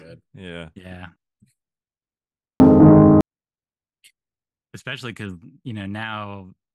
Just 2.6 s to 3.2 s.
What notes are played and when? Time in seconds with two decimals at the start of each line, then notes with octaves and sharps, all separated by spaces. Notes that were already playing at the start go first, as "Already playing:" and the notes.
Already playing: F2 D#3 G#3
2.80 D#3 G#3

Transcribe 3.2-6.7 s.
Especially because, you know, now